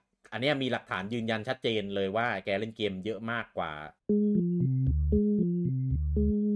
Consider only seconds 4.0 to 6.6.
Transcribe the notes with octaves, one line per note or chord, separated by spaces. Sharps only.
G#3
F3
C3
D2
G#3
F3
C3
D2
G#3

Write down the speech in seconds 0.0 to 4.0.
อันเนี้ยมีหลักฐานยืนยันชัดเจนเลยว่าแกเล่นเกมเยอะมากกว่า